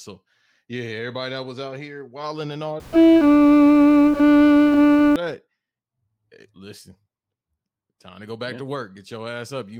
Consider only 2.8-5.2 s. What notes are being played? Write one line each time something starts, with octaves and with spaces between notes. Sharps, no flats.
E4
D4
D4
D4